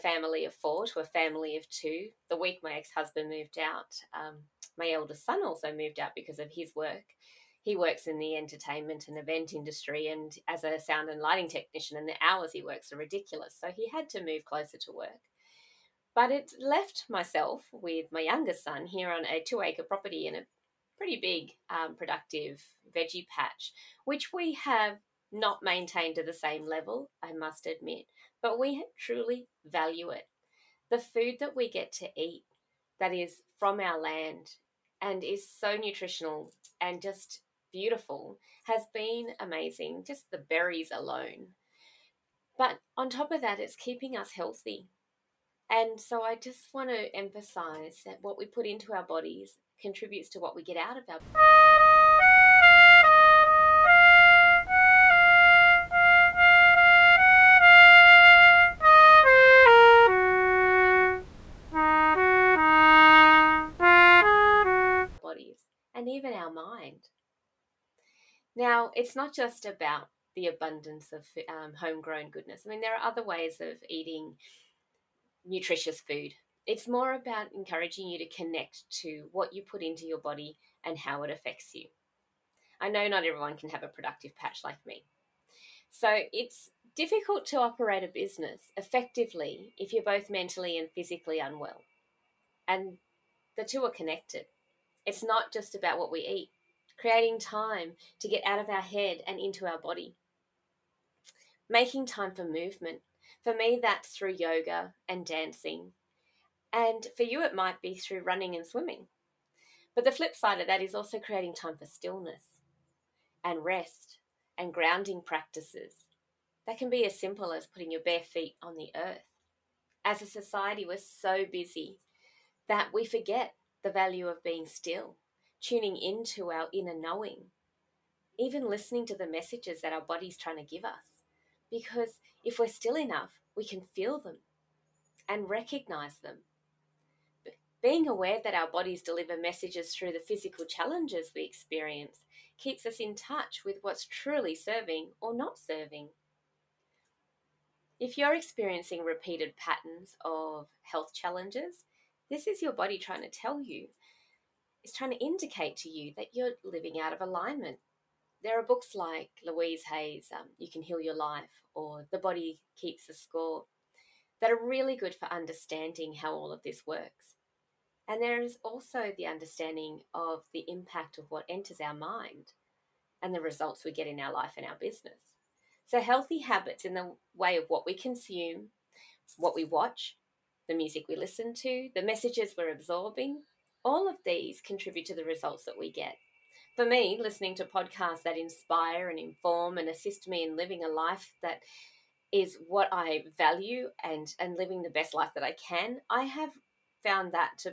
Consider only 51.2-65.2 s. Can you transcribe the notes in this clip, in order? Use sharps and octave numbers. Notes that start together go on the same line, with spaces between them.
D#5
D#5
F#5
F5
D#5
D#5
F5
F#5
F5
F5
F5
F5
F#5
F5
D#5
C5
A#4
F#4
D#4
F#4
D#4
F4
G#4
F#4